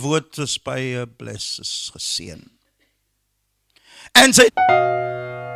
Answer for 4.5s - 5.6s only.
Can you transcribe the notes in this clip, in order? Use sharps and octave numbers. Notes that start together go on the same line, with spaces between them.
F#5
B2 D#5 F5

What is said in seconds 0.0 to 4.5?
woord is baie bless geseën. And they